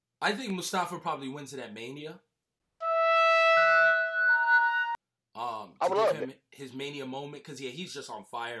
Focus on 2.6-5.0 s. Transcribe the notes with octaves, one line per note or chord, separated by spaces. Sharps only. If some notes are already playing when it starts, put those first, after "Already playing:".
E5
F#6
A#5